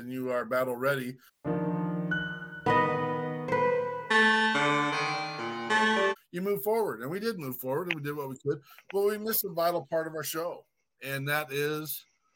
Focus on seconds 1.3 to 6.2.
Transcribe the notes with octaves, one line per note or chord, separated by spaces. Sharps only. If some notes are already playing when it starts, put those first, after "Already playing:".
D#3 F3 D4
F#6
D#3 B3 B4 D#5
B4 C5
A3
D3
D#3
A#2
A3
G3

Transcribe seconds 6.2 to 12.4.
you move forward. And we did move forward and we did what we could. But we missed a vital part of our show. And that is